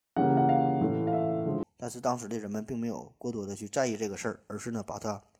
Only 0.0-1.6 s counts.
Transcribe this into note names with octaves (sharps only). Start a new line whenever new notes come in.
C#3 E3 G3 A#3 F#5
F#5
F5
A2 E3 A3
F5
E5
D3 F3 G#3